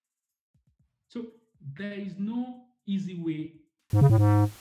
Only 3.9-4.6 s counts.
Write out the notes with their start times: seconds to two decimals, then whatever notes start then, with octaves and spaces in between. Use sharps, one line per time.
3.93 G#2
4.01 C#3
4.10 A2
4.18 G#2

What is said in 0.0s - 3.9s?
So there is no easy way